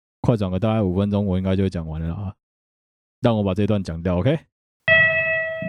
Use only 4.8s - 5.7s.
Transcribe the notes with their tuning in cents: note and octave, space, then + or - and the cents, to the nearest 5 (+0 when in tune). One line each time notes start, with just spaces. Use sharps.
E5 -30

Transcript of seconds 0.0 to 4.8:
快转个大概五分钟，我应该就会讲完了啊。让我把这段讲掉，OK？